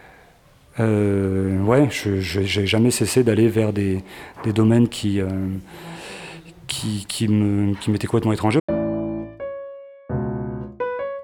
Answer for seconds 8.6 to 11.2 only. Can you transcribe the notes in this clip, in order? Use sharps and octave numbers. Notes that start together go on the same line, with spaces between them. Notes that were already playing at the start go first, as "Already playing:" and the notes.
A1 A2 E3 D5
C#5
C#2 B2
B4
C#5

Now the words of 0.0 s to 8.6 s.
euh, ouais, je n'ai jamais cessé d'aller vers des, des, domaines qui, euh, qui, qui m'étaient complètement étrangers.